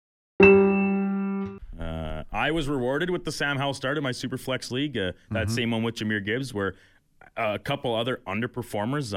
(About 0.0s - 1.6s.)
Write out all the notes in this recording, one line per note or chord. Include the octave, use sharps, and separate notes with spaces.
G3 E7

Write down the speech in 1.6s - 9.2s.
Uh, I was rewarded with the Sam Howell start in my Superflex league. Uh, that mm-hmm. same one with Jahmyr Gibbs, where a couple other underperformers.